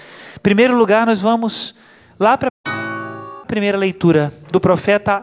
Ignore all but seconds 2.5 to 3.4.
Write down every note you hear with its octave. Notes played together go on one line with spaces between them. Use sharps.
A1 C3 C#4 E4 F#4 G4 C#5 D#6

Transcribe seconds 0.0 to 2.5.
Em primeiro lugar, nós vamos lá para